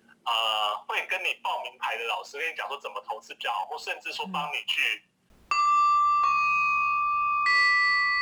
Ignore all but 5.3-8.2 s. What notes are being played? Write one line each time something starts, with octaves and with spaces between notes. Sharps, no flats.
D6
C#6
B6